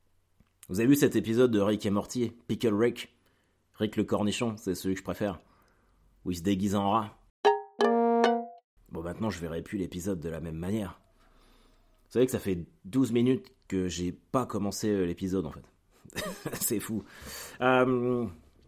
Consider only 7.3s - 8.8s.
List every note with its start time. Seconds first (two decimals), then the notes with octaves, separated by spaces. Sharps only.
7.45 G#4 G5 A#5
7.81 A#3 G#4 D5
8.24 B4 F5 F#5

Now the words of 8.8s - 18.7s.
Bon, maintenant, je verrai plus l'épisode de la même manière. Vous savez que ça fait 12 minutes que j'ai pas commencé euh, l'épisode en fait. c'est fou. Euh,